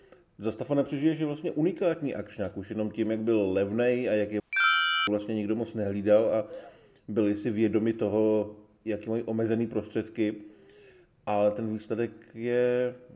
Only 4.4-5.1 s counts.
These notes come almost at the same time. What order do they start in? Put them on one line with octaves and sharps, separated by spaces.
D7 G6 F6 E6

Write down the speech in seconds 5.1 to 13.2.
vlastně nikdo moc nehlídal a byli si vědomi toho, jaký mají omezený prostředky, ale ten výsledek je